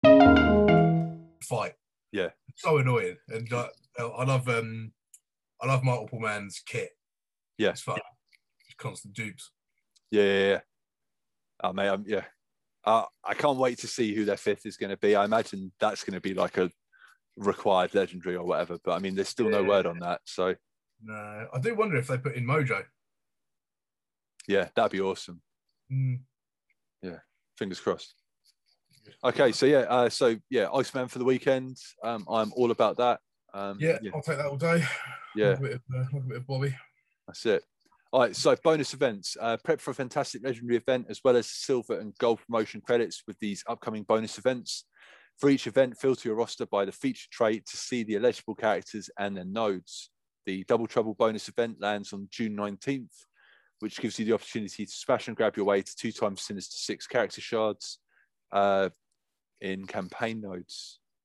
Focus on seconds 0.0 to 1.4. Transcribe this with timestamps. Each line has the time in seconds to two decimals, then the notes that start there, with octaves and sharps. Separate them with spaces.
0.03 C#3 D#5
0.20 F5
0.26 D#2
0.36 F5
0.46 G#3
0.68 E3 F5